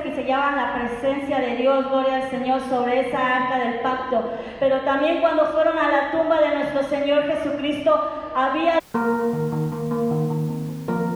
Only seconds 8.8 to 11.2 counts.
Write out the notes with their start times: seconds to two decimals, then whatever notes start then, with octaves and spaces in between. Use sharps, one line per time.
8.94 A#3 A#4
9.14 A#3
9.33 D#3
9.52 D#3
9.72 A#3
9.91 A#3
10.11 D#3
10.30 D#3
10.49 C4
10.69 C4
10.88 F3 A#3 A#4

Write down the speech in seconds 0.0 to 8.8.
que se llaman la presencia de Dios, gloria al Señor, sobre esa arca del pacto. Pero también cuando fueron a la tumba de nuestro Señor Jesucristo, había